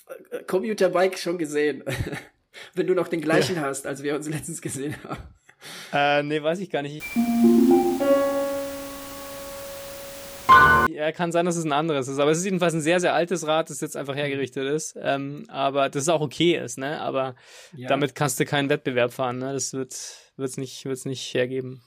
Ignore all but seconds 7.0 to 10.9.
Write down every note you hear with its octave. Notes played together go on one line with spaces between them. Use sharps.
D7
A#3
F4
C4
G5
C#4
D#1 C6 D6 F#6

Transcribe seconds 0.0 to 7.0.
äh, Commuter Bike schon gesehen. Wenn du noch den gleichen ja. hast, als wir uns letztens gesehen haben. Äh, nee, weiß ich gar nicht.